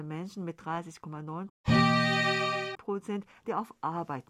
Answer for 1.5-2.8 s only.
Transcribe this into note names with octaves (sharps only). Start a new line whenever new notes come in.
B2 E3 A#3 G4 D#5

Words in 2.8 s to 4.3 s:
Prozent, die auf Arbeit